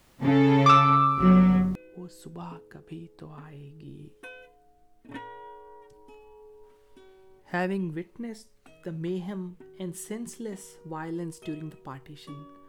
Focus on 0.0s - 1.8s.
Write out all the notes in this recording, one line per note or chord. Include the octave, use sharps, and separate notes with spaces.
C#3 A4
D6 E6
G1 F#3